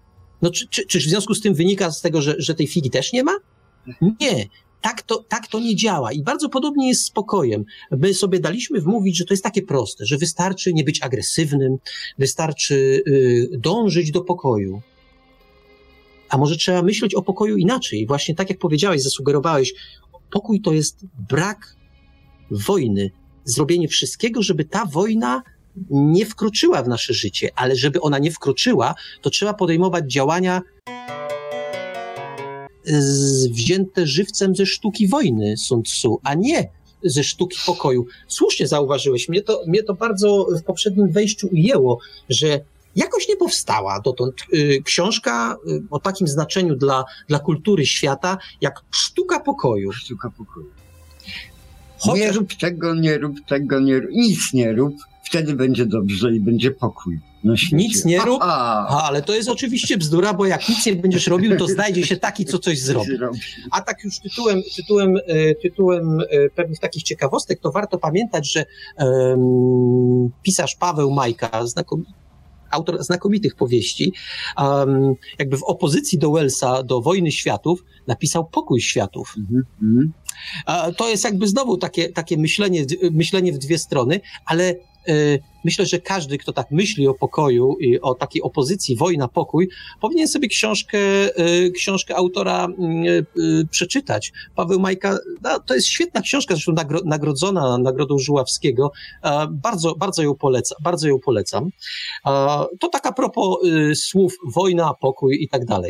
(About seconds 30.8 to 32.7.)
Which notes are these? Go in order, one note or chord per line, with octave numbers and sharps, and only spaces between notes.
B3
D3
D3
B3
F#3
A#3
C#3
C#3